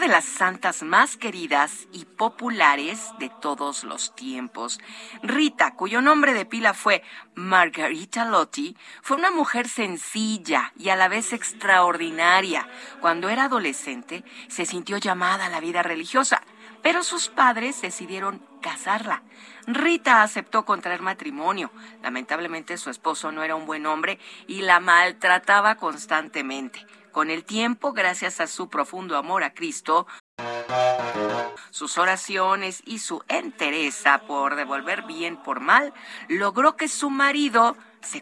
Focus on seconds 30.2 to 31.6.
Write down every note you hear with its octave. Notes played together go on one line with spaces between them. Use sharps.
A#2
B2
A#2
G#2
A#2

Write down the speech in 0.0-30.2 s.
de las santas más queridas y populares de todos los tiempos. Rita, cuyo nombre de pila fue Margarita Lotti, fue una mujer sencilla y a la vez extraordinaria. Cuando era adolescente se sintió llamada a la vida religiosa pero sus padres decidieron casarla. Rita aceptó contraer matrimonio. Lamentablemente su esposo no era un buen hombre y la maltrataba constantemente. Con el tiempo, gracias a su profundo amor a Cristo,